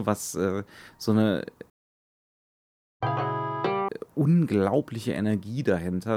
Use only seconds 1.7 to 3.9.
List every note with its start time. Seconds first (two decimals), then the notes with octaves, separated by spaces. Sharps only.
3.02 A#2 C#3 E4 G#4 F5 G5
3.17 F#3 G#3 F#5
3.64 G3 A#3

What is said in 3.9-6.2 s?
unglaubliche Energie dahinter.